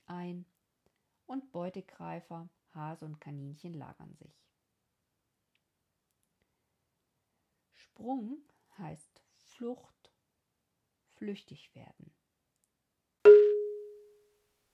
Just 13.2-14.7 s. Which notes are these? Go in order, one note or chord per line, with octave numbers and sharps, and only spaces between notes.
G#4